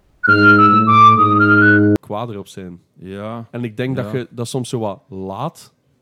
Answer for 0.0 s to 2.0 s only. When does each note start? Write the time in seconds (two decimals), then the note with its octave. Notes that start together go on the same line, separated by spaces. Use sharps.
0.24 F#6
0.28 G#2 F6
0.58 E6
0.72 A2
0.87 D6
1.18 G#2 D#6
1.39 F6
1.61 F#6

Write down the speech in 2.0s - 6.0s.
kwader op zijn. Ja. En ik denk dat je dat soms zo wat laat,